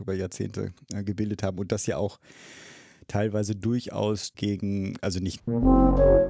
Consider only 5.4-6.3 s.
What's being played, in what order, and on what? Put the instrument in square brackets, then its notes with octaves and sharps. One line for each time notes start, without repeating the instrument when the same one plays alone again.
[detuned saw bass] A#2
[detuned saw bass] F#1 [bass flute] C4
[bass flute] C#5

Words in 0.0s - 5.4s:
über Jahrzehnte äh, gebildet haben und das ja auch teilweise durchaus gegen, also nicht